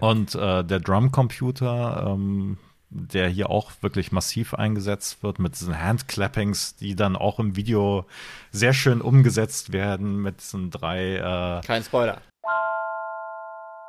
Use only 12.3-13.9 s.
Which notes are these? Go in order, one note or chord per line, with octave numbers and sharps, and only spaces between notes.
E5 A5 C6 F6